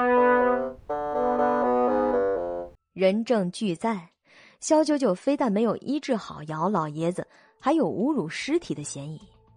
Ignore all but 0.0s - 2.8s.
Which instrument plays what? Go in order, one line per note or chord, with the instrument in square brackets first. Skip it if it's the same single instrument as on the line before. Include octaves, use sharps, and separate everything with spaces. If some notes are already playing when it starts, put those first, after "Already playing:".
Already playing: [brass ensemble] B3
[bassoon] D3
C3
D3
[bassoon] D3 [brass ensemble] B3
[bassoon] D3
B2
G#2
G2
F2